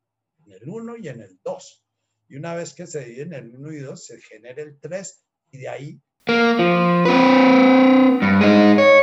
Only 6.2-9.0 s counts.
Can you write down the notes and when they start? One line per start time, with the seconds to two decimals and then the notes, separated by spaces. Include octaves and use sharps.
6.29 A#3
6.59 F3
7.05 C4 B4
8.22 G2
8.41 G#3 D#4
8.78 C#5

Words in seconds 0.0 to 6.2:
en el 1 y en el 2. Y una vez que se divide en el 1 y 2, se genera el 3 y de ahí